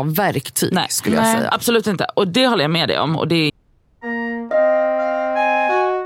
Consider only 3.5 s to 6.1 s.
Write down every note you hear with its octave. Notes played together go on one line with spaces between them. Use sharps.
A#3 A#5
C4 D#5 F5
F5
G#5
F#4